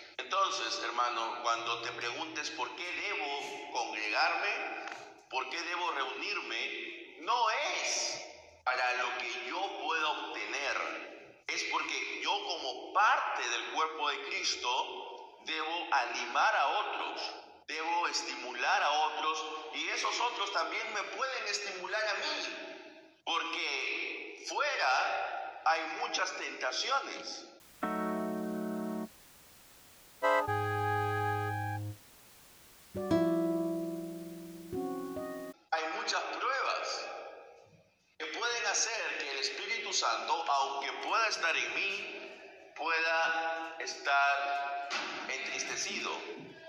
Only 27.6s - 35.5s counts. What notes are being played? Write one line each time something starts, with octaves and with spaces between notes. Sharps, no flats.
F#3 A3 D#4 F#4 E5
D4 G#4 C5 E5 B5
G#2 G#4 G5 G#5
G3 F#4 D5
F3 E4 F4
C4 C#4 F#4
D#5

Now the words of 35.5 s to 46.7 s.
hay muchas pruebas que pueden hacer que el Espíritu Santo, aunque pueda estar en mí, pueda estar entristecido.